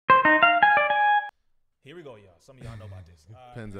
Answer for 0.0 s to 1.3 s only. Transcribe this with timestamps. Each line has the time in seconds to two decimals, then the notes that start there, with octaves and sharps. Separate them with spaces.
0.10 C5
0.25 D#4
0.43 F5
0.63 G#5
0.77 D5
0.90 G#5